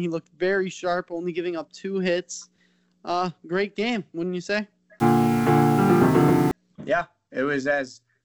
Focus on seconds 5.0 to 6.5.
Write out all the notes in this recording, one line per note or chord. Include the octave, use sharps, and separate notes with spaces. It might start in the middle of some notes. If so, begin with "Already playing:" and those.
Already playing: A#2 D3
A#2 D3
G3
F3
C3 D#3
D3 F3
D3 F3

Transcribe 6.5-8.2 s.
Yeah, it was as